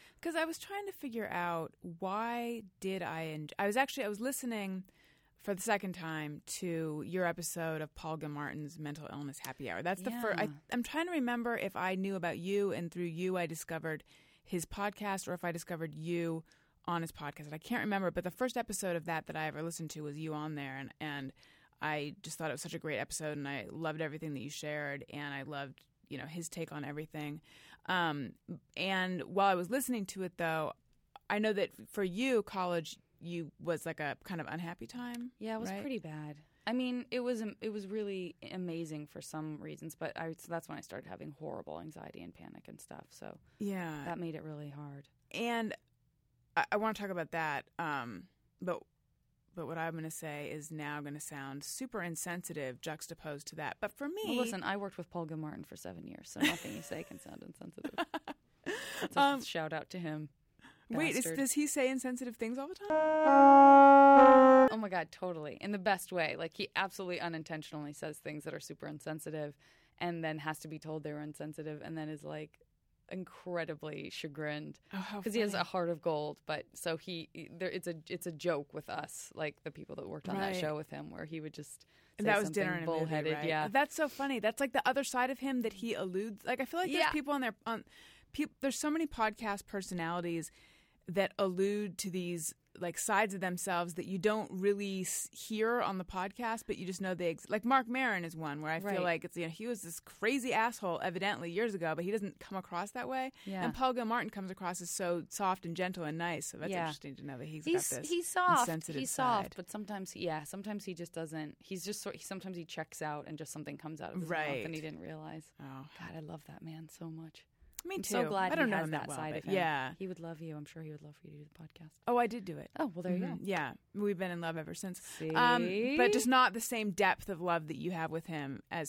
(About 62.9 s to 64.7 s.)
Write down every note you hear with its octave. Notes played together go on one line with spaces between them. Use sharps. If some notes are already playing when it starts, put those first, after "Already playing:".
Already playing: D#4
C#4
C4